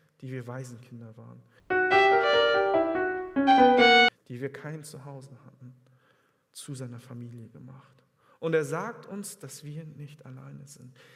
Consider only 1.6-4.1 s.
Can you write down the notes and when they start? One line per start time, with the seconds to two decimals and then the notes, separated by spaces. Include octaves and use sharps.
1.70 F#4
1.91 G4 E5
2.11 A#4
2.22 D5
2.33 A#4
2.54 G4
2.74 E4
2.95 F#4
3.36 C#4
3.47 G5
3.58 B3
3.78 A#3 F#5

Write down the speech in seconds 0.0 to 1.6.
die wir Waisenkinder waren,